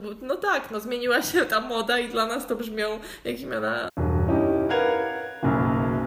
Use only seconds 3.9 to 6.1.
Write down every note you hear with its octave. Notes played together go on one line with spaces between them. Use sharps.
E1 G2
C#4 D#4 E4 G4
A#4 B4 F5 F#5 G#6 F7
F#1 B1 F#2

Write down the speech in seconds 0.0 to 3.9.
był- no tak, no zmieniła się ta moda i dla nas to brzmią jak imiona